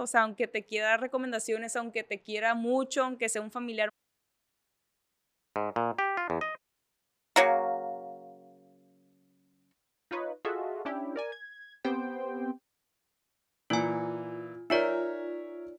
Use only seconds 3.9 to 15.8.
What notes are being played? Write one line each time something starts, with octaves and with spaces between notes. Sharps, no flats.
G#2
A#2
G4
F4
E2
D#5
C#3 F#3 A#3
D#4 F4 B4 C#5 D#5
F4 F#4 G#4 A4 D#5 E5
C#4 D4 E4 G4
A#4 D5 G#5
G#6
B3 C4 G4 C5 G5
A#2 E3 F4 G#5
D#4 F4 A#4 C#5 D5 E5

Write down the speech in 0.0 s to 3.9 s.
O sea, aunque te quiera dar recomendaciones, aunque te quiera mucho, aunque sea un familiar